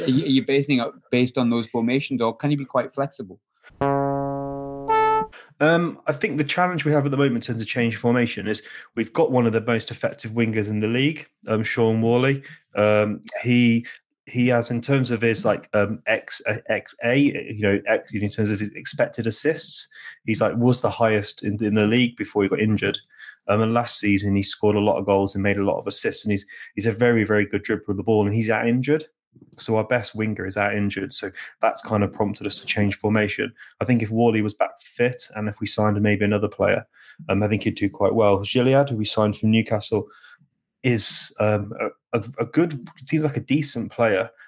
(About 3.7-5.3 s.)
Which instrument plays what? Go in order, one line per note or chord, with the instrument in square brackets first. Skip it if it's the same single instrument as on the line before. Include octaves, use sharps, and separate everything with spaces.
[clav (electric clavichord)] C#3
[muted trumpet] A4